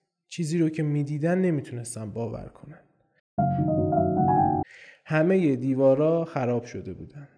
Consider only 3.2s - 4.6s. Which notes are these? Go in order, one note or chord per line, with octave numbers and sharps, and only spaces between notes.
F#1 F5
D#3
D#5
F#2
F5
F#3 E5
F#1 F#5
G#5
D#3 G5